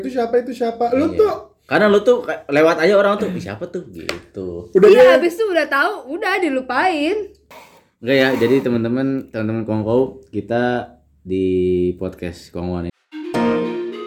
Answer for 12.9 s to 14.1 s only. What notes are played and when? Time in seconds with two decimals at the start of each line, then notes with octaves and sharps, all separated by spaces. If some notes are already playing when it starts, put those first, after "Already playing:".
13.12 D#4
13.23 F4
13.34 F3 A#3 D#4 G#4
13.63 F4
13.92 G#4